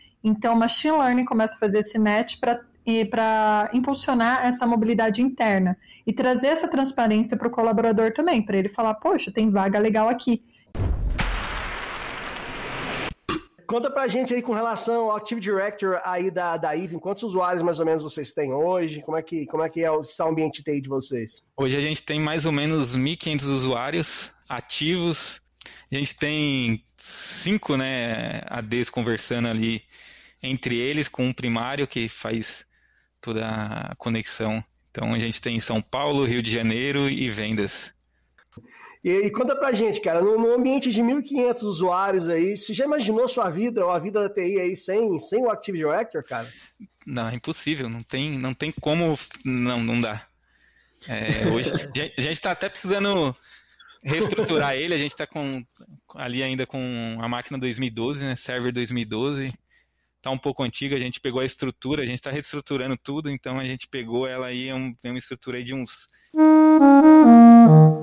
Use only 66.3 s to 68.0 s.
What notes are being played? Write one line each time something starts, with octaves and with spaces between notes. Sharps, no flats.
D#4
C#4
D#4
A#3
D#3